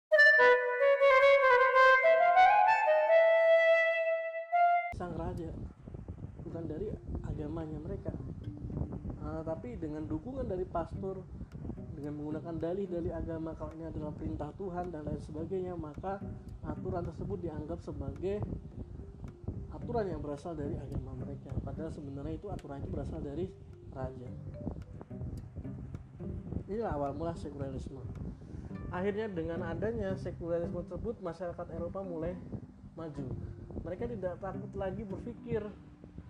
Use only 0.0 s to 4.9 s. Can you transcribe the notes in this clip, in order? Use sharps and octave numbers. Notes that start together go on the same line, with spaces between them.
D#5
D5
B4
C#5
C#5
C5
C#5
C5
B4
C5
C5
E5
F5
F#5
G5
G#5
A5
D#5
E5
F5